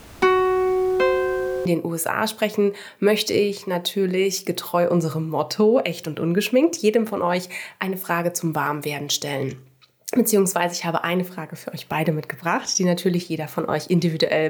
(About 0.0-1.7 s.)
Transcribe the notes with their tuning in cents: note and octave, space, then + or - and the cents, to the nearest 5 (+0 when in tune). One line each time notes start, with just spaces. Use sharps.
F#4 +10
C5 -10